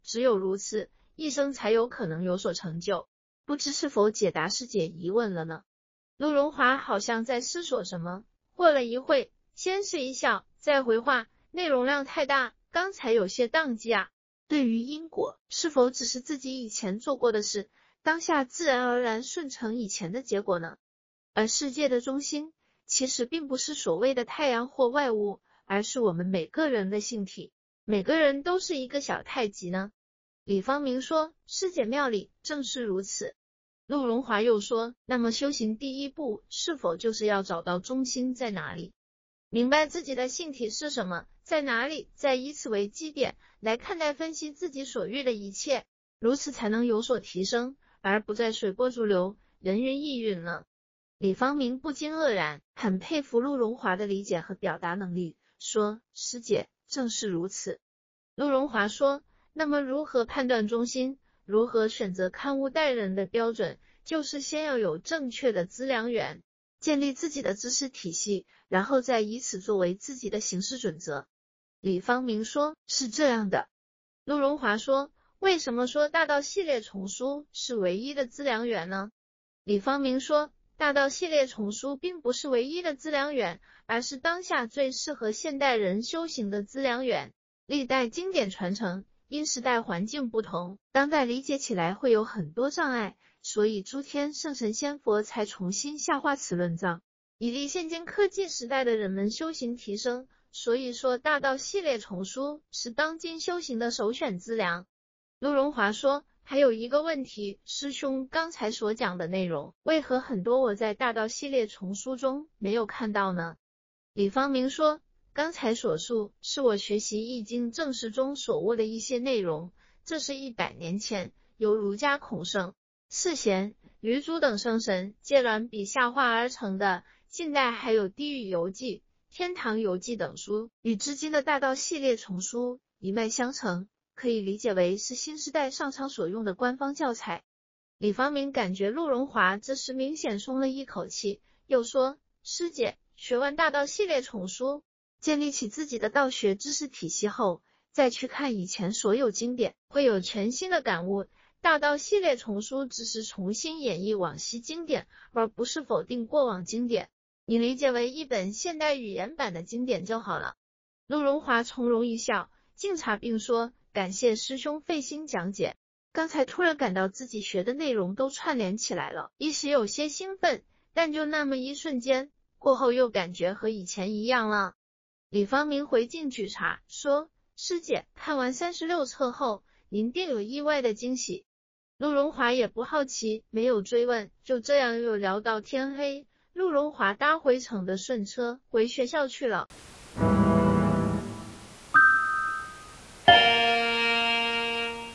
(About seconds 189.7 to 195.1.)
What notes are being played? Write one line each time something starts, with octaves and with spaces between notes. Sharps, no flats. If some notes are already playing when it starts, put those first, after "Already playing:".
G#1 D#2 A2 E3 G3 G#3
D#6 E6 G6
A#3 A#4 F5 A6 G7